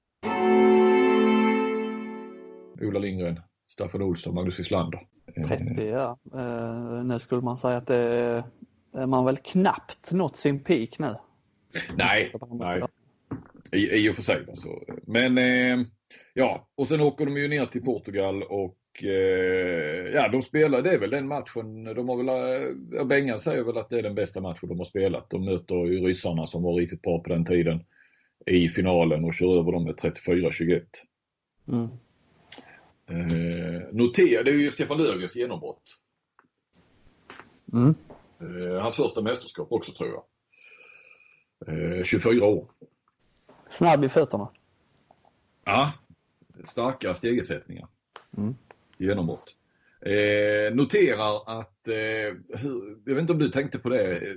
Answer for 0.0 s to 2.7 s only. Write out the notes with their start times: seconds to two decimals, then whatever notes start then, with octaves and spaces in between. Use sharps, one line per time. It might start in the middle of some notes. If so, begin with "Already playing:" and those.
0.24 A2 F#3 A3 C4 A4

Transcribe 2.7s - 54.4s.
Ola Lindgren, Staffan Olsson, Magnus Wislander. 30 ja. Uh, nu skulle man säga att det är man väl knappt nått sin peak nu. Nej, nej. I, I och för sig. Alltså. Men eh, ja, och sen åker de ju ner till Portugal och eh, ja, de spelar, det är väl den matchen, de har väl, eh, Bengan säger väl att det är den bästa matchen de har spelat. De möter ju ryssarna som var riktigt bra på den tiden i finalen och kör över dem med 34-21. Mm. Eh, notera, det är ju Stefan Löfgrens genombrott. Mm. Eh, hans första mästerskap också tror jag. Eh, 24 år. Snabb i fötterna. Ja, starka stegersättningar. Mm. Genombrott. Eh, noterar att, eh, hur, jag vet inte om du tänkte på det,